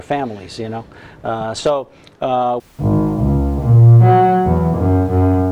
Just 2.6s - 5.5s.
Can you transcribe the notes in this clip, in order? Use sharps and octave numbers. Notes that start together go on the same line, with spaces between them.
G#1
C#2
A#2
F#3
E2
F#2
F#2